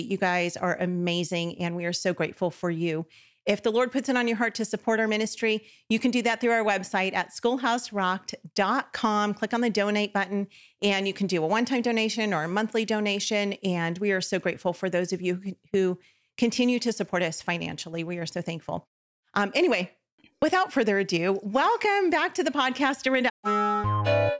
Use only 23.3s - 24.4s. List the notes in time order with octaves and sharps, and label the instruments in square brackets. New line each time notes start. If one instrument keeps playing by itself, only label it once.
[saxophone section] G#3 [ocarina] E6
[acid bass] G#2 [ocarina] C6
[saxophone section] C#4 B4 [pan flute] D5 [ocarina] E5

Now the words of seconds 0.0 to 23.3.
You guys are amazing, and we are so grateful for you. If the Lord puts it on your heart to support our ministry, you can do that through our website at schoolhouserocked.com. Click on the donate button and you can do a one time donation or a monthly donation. And we are so grateful for those of you who continue to support us financially. We are so thankful. Um, anyway, without further ado, welcome back to the podcast, Durenda.